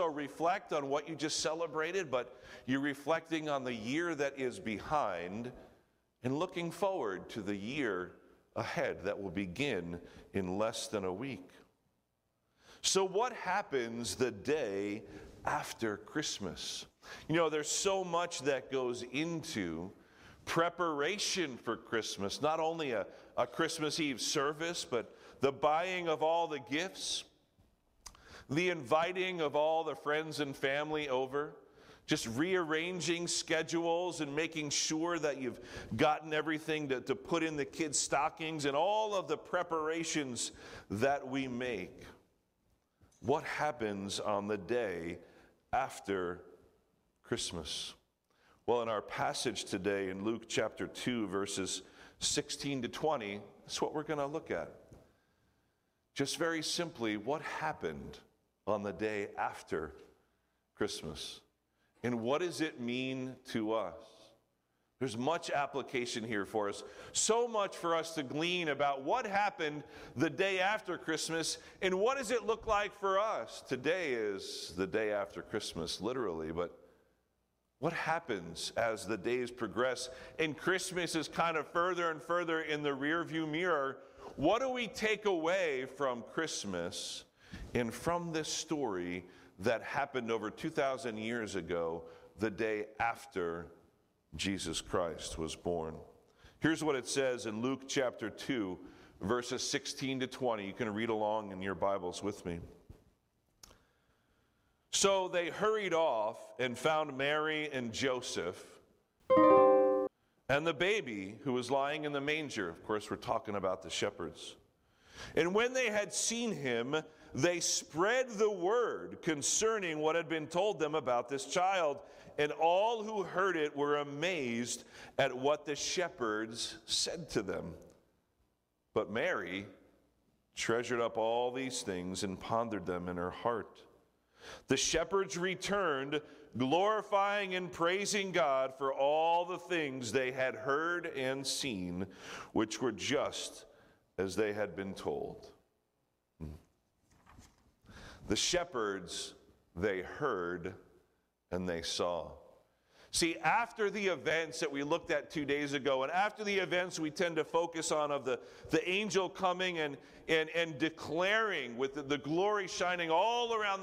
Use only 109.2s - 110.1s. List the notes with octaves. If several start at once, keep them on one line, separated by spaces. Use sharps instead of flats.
C5
D#4
D5
G4
D4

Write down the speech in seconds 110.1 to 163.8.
and the baby who was lying in the manger. Of course, we're talking about the shepherds. And when they had seen him, they spread the word concerning what had been told them about this child. And all who heard it were amazed at what the shepherds said to them. But Mary treasured up all these things and pondered them in her heart. The shepherds returned, glorifying and praising God for all the things they had heard and seen, which were just as they had been told. Hmm. The shepherds, they heard and they saw. See, after the events that we looked at two days ago, and after the events we tend to focus on of the, the angel coming and, and, and declaring with the, the glory shining all around